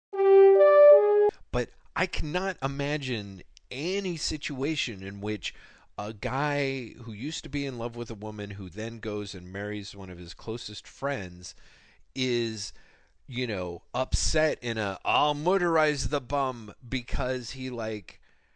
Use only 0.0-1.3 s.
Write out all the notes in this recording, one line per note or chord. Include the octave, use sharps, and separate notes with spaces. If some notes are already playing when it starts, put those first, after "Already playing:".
G4
D5
G#4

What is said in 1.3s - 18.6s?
but I cannot imagine any situation in which a guy who used to be in love with a woman who then goes and marries one of his closest friends is you know upset in a I'll murderize the bum because he like